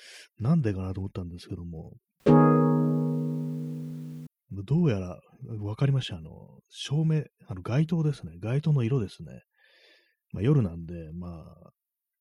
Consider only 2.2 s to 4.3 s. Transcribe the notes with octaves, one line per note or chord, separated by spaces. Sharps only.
D#3 B3 D#4 G#4 A#4 C#5